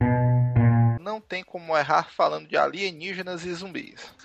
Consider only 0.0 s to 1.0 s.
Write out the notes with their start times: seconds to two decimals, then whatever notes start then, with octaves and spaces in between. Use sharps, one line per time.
0.01 B2
0.56 A#2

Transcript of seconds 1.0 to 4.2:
não tem como errar falando de alienígenas e zumbis.